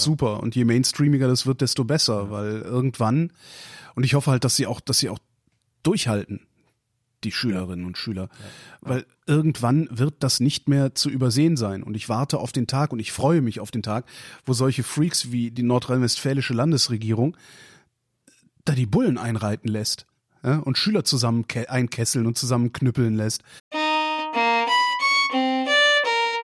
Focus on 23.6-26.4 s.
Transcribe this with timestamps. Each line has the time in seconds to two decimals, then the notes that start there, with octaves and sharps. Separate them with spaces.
23.73 D#4
24.34 A#3
24.69 B5
25.00 C#6
25.32 C4
25.67 D5
26.05 A#4